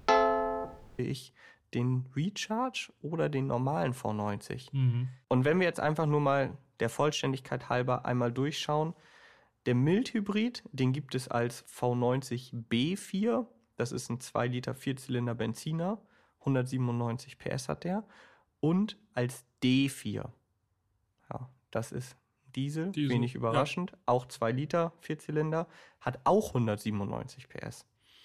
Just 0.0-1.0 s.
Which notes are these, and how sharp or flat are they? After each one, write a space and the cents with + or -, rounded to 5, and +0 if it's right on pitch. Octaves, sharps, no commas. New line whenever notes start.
C4 +0 A4 -30 E5 +35